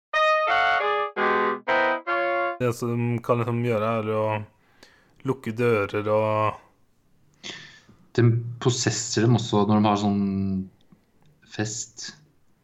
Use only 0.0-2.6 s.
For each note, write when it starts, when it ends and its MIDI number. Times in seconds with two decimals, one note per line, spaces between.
0.14 0.45 75
0.48 0.79 69
0.48 0.79 73
0.48 0.79 75
0.48 0.79 77
0.48 0.79 78
0.80 1.03 68
0.80 1.03 74
1.17 1.51 47
1.17 1.51 56
1.17 1.51 67
1.68 1.93 59
1.68 1.93 64
1.68 1.93 70
1.68 1.93 72
1.68 1.93 75
1.68 1.93 79
2.08 2.50 65
2.08 2.50 73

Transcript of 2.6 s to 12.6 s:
Det som de kan liksom gjøre, er å lukke dører og De possesser dem også når de har sånn fest.